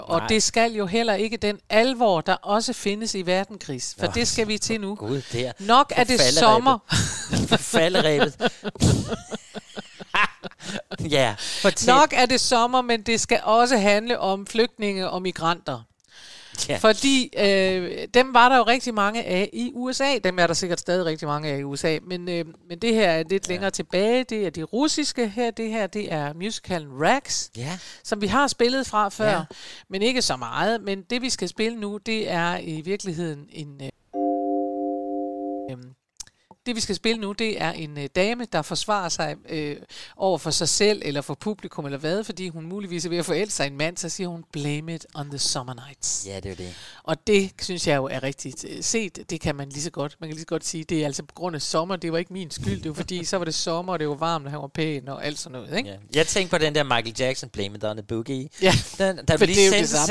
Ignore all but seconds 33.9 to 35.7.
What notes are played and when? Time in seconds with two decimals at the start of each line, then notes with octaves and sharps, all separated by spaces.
34.14 D4 G4 C5 F5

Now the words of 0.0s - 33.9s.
Og Nej. det skal jo heller ikke den alvor, der også findes i verden, Chris. For Nå, det skal vi til nu. Gud, det er Nok er det sommer. Falderebet. ja, fortæl. Nok er det sommer, men det skal også handle om flygtninge og migranter. Ja. Fordi øh, dem var der jo rigtig mange af i USA. Dem er der sikkert stadig rigtig mange af i USA. Men, øh, men det her er lidt ja. længere tilbage. Det er de russiske her. Det her det er musicalen Rags, Ja. som vi har spillet fra før. Ja. Men ikke så meget. Men det vi skal spille nu, det er i virkeligheden en...